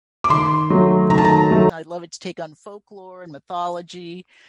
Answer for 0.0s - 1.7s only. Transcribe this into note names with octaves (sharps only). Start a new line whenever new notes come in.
D6
D#3 C6
F#3 A3 D#4
D#3 A#5
A5
A#5
F#3 A3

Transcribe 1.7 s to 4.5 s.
I love its take on folklore and mythology.